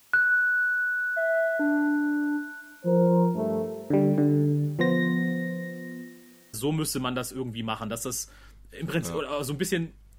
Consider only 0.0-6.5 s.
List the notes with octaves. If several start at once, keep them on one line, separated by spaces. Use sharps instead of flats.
F#6
E5
D4
F3 A#4 C5
G2 A3
D3 G3
D3
F3 B3 C5 A#6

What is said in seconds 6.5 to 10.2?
So müsste man das irgendwie machen, dass das im Prinzip oder so ein bisschen